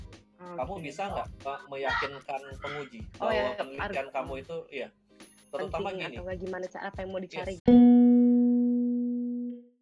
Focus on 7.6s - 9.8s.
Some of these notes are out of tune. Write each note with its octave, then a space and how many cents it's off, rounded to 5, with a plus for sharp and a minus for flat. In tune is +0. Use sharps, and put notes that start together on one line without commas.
B3 -30